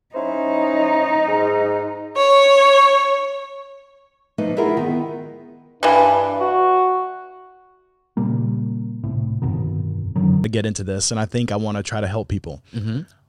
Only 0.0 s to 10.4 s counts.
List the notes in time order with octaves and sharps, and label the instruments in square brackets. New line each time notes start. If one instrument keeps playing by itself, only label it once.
[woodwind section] C#4 E4 C5 [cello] D#4
[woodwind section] G#2
[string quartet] C#5
[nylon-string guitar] F3 A3 A#3 D#4 B4
E4 F4 G#4 A#4 E5 F#5
D#3 B3
[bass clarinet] G2 [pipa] E3 G3
[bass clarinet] F#4
[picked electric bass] A#2 C#3 G3 A#3
C2 A2
G1 F2 B2 D#3
F#2 D3 D#3 F#3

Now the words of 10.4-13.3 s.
to get into this, and I think I want to try to help people." Mm-hmm.